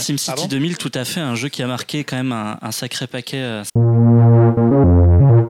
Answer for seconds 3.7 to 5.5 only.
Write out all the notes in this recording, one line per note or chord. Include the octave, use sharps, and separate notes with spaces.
A#2
A#2
C#3
F2
C#3
A#2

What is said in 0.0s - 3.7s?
SimCity pardon 2000, tout à fait, un jeu qui a marqué quand même un, un sacré paquet.